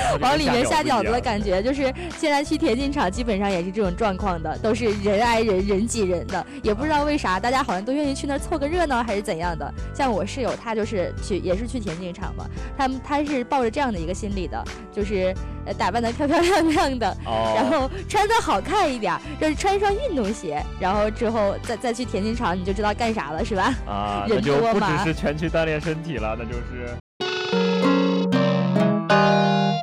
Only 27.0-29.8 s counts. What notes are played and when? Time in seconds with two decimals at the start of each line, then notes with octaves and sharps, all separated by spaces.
27.21 F#4 G#4 A4
27.53 F#3 A#4
27.82 C#4 C5
28.32 C#2 C4 D5
28.76 E3 G#3 E4
29.10 D#3 G3 D#5 F5 G#5 C6 F#6